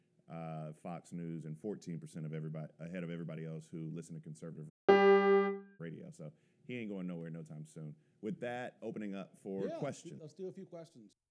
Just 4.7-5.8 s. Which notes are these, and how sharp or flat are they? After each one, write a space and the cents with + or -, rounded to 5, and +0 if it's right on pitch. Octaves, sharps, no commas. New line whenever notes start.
G3 +0 G4 +20